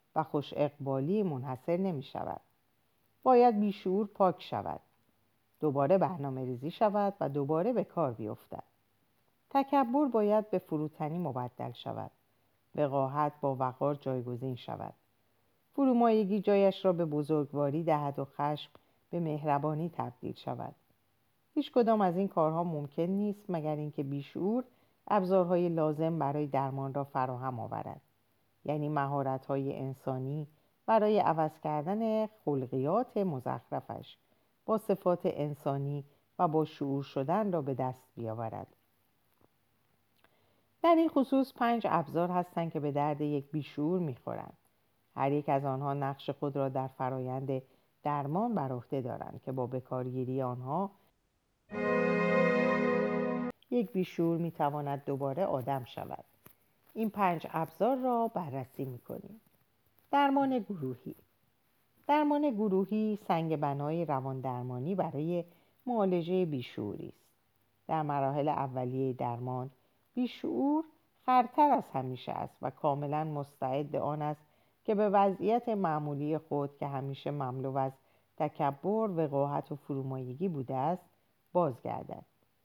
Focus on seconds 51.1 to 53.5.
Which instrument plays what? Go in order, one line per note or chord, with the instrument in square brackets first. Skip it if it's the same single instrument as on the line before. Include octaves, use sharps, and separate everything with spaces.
[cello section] F3 C5 D#5 [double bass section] G#3 B3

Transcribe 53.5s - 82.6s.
یک بیشور می‌تواند دوباره آدم شود. این پنج ابزار را بررسی می‌کنیم. درمان گروهی. درمان گروهی سنگ بنای روان درمانی برای معالجه بیشوری است. در مراحل اولیه درمان بیشعور خرتر از همیشه است و کاملا مستعد آن است که به وضعیت معمولی خود که همیشه مملو از تکبر وقاحت و فرومایگی بوده است بازگردد.